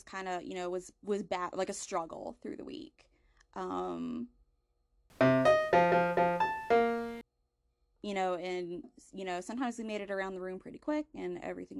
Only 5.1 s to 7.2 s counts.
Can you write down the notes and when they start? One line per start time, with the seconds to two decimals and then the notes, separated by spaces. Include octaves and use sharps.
5.21 C3
5.45 D#5
5.73 F3
5.92 F3
6.17 F3
6.40 A5
6.70 A#3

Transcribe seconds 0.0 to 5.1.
kind of you know was was bad, like a struggle through the week. Um,